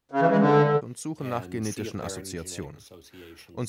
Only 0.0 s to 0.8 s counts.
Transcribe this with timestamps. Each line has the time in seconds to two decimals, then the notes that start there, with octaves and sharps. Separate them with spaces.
0.12 C#3
0.21 E3
0.30 G#3
0.40 D3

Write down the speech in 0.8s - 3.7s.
und suchen nach genetischen Assoziationen. Und